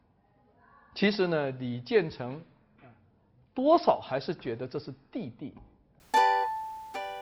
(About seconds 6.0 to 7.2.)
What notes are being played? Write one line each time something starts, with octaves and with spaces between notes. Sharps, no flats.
G4 B4 D5 A5
G4 B4 D5